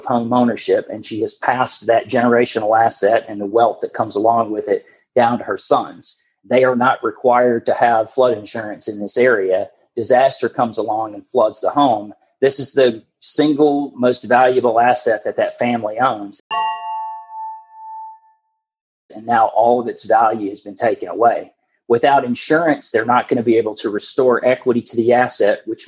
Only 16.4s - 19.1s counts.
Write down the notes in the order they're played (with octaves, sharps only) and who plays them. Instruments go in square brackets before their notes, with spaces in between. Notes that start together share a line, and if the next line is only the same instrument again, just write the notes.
[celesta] F5 C#6 F7 [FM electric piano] A5